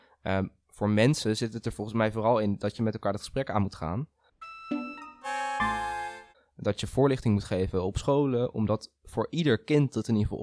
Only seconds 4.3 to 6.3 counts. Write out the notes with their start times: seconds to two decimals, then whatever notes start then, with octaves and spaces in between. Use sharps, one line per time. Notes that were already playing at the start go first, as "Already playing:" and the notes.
4.41 E6
4.71 B3 D4
4.98 A#5 D#6
5.24 C4 C#5 G#5
5.60 A1 A3 F4 A4 C5 C6 D6 A6